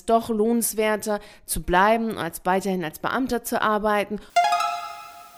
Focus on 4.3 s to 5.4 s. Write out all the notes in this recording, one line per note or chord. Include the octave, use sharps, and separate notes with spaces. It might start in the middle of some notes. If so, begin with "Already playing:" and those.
F5
G#5
D#6
E6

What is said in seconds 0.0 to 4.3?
doch lohnenswerter zu bleiben, als weiterhin als Beamter zu arbeiten,